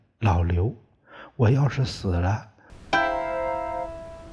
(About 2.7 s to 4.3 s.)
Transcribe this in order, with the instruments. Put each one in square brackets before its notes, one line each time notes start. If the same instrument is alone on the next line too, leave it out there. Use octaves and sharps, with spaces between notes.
[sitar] E4 [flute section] C5 F5 A#5 [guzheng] G5